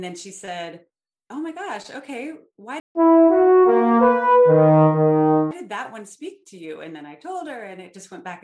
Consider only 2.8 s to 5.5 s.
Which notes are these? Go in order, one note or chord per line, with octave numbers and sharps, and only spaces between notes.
E4
F#4
A#3
B4
D#3
D#3